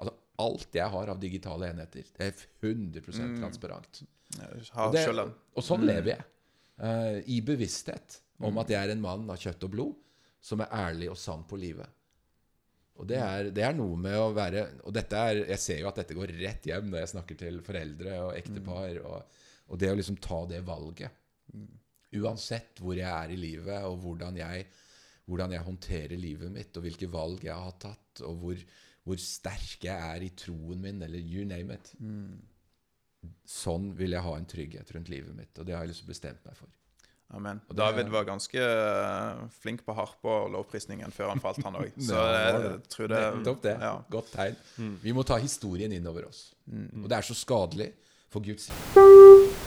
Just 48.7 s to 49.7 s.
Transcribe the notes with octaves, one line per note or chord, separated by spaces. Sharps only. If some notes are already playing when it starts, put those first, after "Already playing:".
G4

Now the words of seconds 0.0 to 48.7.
Altså Alt jeg har av digitale enheter, det er 100% transparent. Jeg Og, det, og sånn lever jeg. Uh, I bevissthet om at jeg er en mann av kjøtt og blod som er ærlig og sann på livet. Og det er, det er noe med å være Og er, jeg ser jo at dette går rett hjem når jeg snakker til foreldre og ektepar. Og, og det å liksom ta det valget. Uansett hvor jeg er i livet, og hvordan jeg, hvordan jeg håndterer livet mitt, og hvilke valg jeg har tatt, og hvor, hvor sterk jeg er i troen min, eller you name it. Sånn vil jeg ha en trygghet rundt livet mitt, og det har jeg liksom bestemt meg for. Amen. Og David var ganske eh, flink på harpe og lovprisningen før han falt, han òg. Så jeg, det. tror det Nettopp det. Ja. Godt tegn. Vi må ta historien inn over oss. Og det er så skadelig for Guds